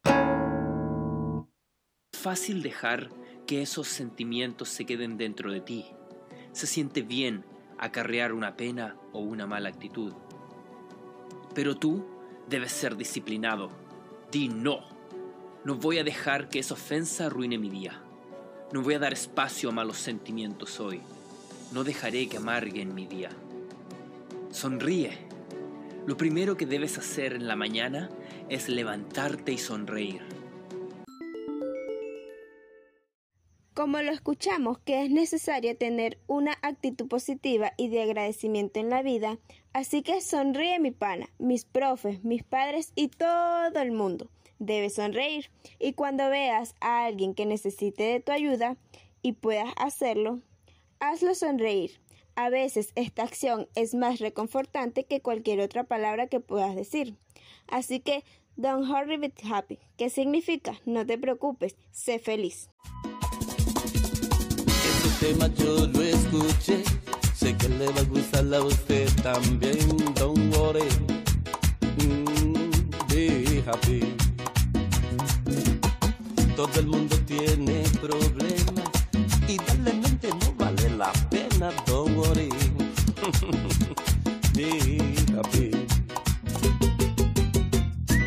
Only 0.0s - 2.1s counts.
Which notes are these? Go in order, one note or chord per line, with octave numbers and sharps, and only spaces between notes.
D#2 A2 C#4